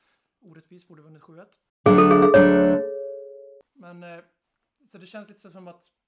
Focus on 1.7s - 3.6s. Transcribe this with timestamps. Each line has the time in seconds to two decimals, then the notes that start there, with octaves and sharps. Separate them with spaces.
1.86 D2 D3 F#3 A3 D4 G#4
1.98 A4
2.11 G#4
2.22 G#4
2.34 D2 D3 F#3 A3 D4 C#5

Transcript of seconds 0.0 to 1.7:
Orättvist, borde vunnit 7-1.